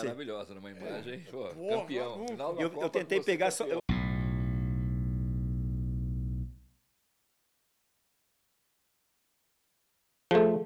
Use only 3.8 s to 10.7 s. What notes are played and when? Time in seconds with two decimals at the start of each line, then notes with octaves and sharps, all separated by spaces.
3.89 B1 A2
10.31 F3 A3 G#4 A4